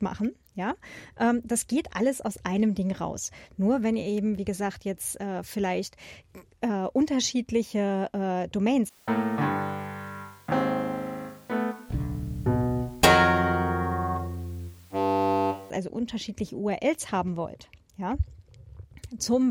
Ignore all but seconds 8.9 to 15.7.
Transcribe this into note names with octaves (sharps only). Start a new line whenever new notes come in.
A2 A3 A#3
G2 D3
D#2 G#2 C4
A3 B3
D1 B1 D3
B2
F2 D#3 F#3 A#4
G2